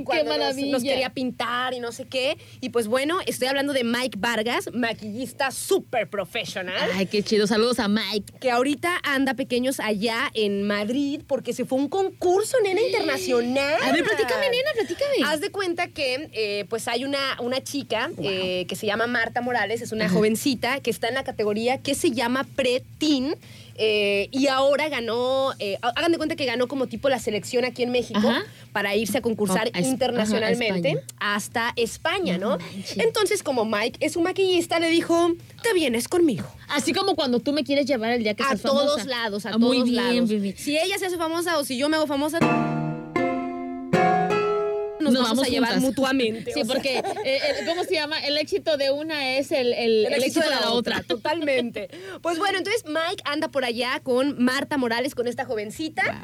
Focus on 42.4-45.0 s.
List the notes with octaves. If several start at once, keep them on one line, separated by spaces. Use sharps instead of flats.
D#3 A#3 F4 B4 A5
C4 F4
F3 G#3 F4 F#4 C#5
G#4 E5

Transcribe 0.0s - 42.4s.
y qué nos- maravilla. Nos, quería pintar y no sé qué. Y pues bueno, estoy hablando de Mike Vargas, maquillista súper profesional. Ay, qué chido. Saludos a Mike. que ahorita anda pequeños allá en Madrid porque se fue un concurso, nena, internacional. A ver, platícame, nena, platícame. Haz de cuenta que eh, pues hay una, una chica eh, que se llama Marta Morales, es una jovencita que está en la categoría que se llama pre-teen. Eh, y ahora ganó, eh, hagan de cuenta que ganó como tipo la selección aquí en México Ajá. para irse a concursar Oh, internacionalmente ajá, hasta España, ¿no? Entonces, como Mike es un maquillista, le dijo, te vienes conmigo. Así como cuando tú me quieres llevar el día que A seas todos famosa. lados, a Ah, todos muy bien, lados. bien. Si ella se hace famosa o si yo me hago famosa,